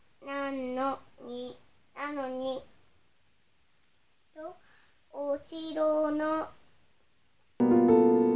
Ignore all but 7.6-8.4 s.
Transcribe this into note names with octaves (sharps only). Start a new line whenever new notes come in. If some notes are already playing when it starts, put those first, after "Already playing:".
Already playing: B2 G3 A#3 B3
F4
A4